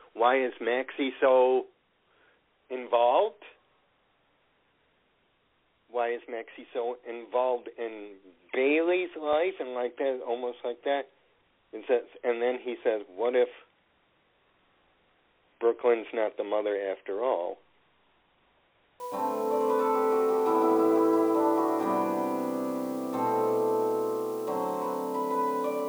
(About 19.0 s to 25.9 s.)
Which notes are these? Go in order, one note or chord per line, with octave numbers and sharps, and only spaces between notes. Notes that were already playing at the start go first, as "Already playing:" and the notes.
Already playing: B4
D3 A3 C4
D5
C5
B4
A4
G4
F#4
G4
A2 E3 B3 E4
E4
E4
G4
E4
D4
F#4
C3 E3 G3 B3 G4
B2 A3 C4 A4
D3 F#3 C4 C5
B4
B4
B4
B4
D5